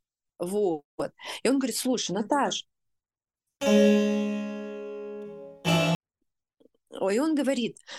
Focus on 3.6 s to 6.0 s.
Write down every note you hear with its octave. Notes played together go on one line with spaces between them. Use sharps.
G#3 C#4
E3 F3 D4 E5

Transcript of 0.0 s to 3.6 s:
Вот. И он говорит, слушай, Наташ,